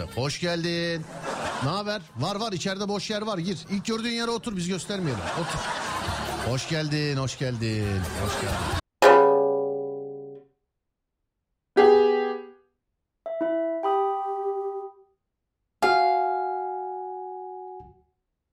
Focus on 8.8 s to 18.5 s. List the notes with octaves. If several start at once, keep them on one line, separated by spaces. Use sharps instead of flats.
C#3 G3 B3
B3 G4 G#4
E5
E4 E5
G4 G5 B5 D#6
F#4 F5 F#5 G#5